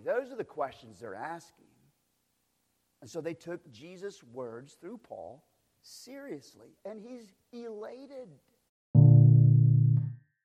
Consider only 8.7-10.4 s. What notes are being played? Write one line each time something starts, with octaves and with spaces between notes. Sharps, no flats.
A#2 D3